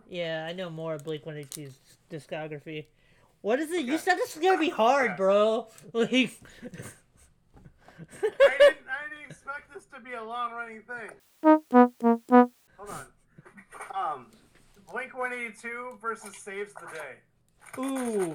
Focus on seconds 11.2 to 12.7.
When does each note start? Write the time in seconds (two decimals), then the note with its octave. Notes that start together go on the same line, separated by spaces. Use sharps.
11.45 D#4
11.74 B3
12.03 A#3
12.32 B3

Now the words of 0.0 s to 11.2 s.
Yeah, I know more of Blink 182's discography. What is it? You said this is gonna be hard, bro. Like, I didn't, I didn't expect this to be a long running thing.